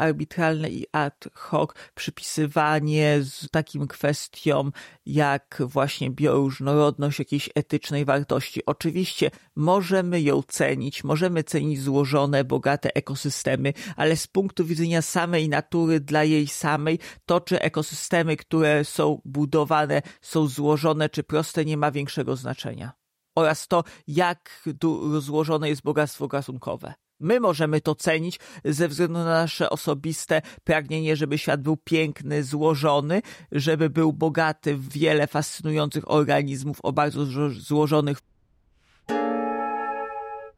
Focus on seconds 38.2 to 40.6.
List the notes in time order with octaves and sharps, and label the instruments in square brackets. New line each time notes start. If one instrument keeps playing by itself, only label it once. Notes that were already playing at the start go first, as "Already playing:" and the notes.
[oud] A#3 D4 G#4 [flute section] A4 C#5 G#5